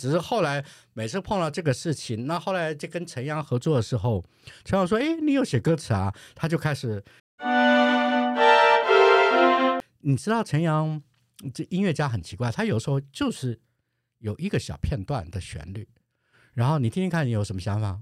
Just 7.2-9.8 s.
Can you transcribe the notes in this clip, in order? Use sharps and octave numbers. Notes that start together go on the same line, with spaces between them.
B3 D4 D5 F#5
A#4 D5 E5 G5 A5 A#5
G4 A4 A#4 C5 E5 F5
C4 F4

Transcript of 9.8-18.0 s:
你知道陈阳这音乐家很奇怪，他有时候就是有一个小片段的旋律，然后你听听看，你有什么想法？